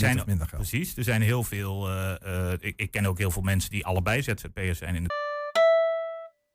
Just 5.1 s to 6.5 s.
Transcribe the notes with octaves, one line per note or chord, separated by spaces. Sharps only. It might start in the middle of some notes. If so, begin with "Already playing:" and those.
Already playing: D5
E5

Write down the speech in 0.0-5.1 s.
zijn, minder geld. Precies, er zijn heel veel... Uh, uh, ik, ik, ken ook heel veel mensen die allebei ZZP'ers zijn in de